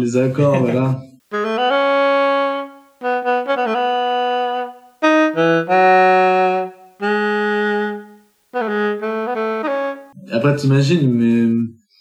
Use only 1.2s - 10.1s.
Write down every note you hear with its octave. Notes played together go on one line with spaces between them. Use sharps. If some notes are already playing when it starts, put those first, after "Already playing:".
G#3
A3
B3
C#4
B3
B3
C#4
B3
A3
B3
D#4
E3
F#3
G#3
B3
A3
G#3
A3
B3
A3
D#4
C#4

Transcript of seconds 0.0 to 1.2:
les accords voilà